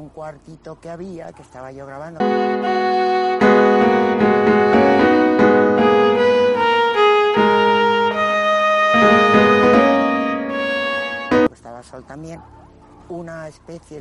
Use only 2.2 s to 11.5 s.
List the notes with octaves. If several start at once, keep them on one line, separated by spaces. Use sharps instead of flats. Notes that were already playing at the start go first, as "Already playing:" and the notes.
Already playing: G#3 B3 F#4
F#4
G#3 B3 F#4
A#3
G#3 F#4
G#3
A#3 C#4
B3 D#4
G#3 B3
A#3 G#4
B4
A#4
G#4
G#3 A#4
D#5
A#3
G#3
A#3
G#3 B3
B3
A#3 C#4
C#5
B3 D#4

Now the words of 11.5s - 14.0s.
que estaba Sol también, una especie